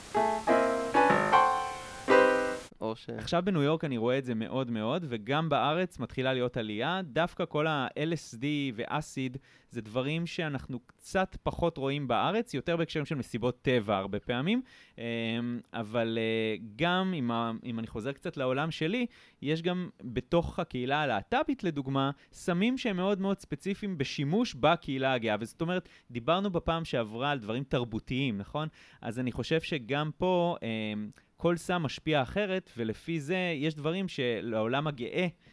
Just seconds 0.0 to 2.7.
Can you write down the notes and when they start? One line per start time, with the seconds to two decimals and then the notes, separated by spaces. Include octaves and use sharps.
0.14 A3 G#4
0.47 A#3 C4 E4 D#5 G#5
0.94 C#4 D4 B4 G#5
1.10 G#1
1.32 A4 C5 F#5 G5 C6 C#6
2.08 C4 D#4 G4 B4 C5